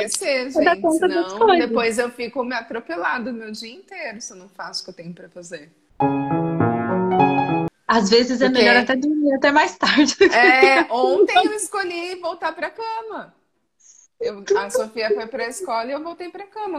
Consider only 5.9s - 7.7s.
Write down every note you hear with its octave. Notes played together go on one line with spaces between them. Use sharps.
C#3 G#5
E3
A#2
F#3
F#5
C#3 G#5
G#5
E3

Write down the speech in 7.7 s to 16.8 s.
Às vezes é Porque... é melhor até dormir até mais tarde. É, ontem eu escolhi voltar para cama. Eu, a Sofia foi para a escola e eu voltei para cama.